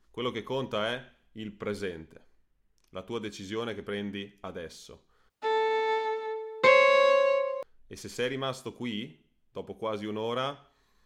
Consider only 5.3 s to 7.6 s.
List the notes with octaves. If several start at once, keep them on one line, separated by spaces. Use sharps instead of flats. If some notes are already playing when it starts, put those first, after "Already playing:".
A4
C5 C#5 C#7